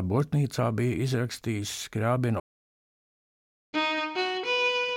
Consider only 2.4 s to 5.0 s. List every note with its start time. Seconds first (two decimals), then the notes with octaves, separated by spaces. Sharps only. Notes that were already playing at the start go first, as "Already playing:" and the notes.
3.74 D#4
4.16 F#4
4.45 B4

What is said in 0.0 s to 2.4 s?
bortnīcā bija izrakstījis skrābina